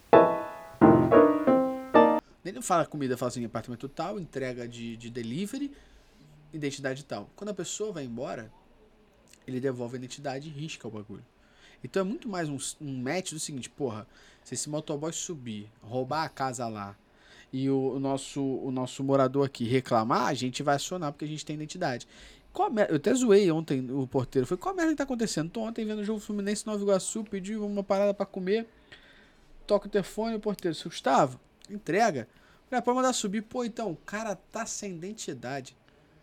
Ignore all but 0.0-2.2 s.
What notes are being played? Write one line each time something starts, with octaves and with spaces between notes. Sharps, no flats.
B4 C#5 D#5 E5 G#5 A5
F2 A2 C3 D#3
D4 D#4 A#4 B4 C#5 E5
C4
A#3 D#4 D5 D#5 A5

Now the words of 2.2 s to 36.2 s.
Ele não fala comida, fala assim, apartamento tal, entrega de, de delivery, identidade tal. Quando a pessoa vai embora, ele devolve a identidade e risca o bagulho. Então é muito mais um, um match do seguinte, porra, se esse motoboy subir, roubar a casa lá e o, o nosso, o nosso morador aqui reclamar, a gente vai acionar porque a gente tem identidade. Eu até zoei ontem o porteiro. Foi qual merda que tá acontecendo? Tô ontem vendo o jogo Fluminense Nova Iguaçu, pedi uma parada pra comer. Toca o telefone, o porteiro, seu Gustavo, entrega. Falei, ah, pode mandar subir. Pô, então, o cara tá sem identidade.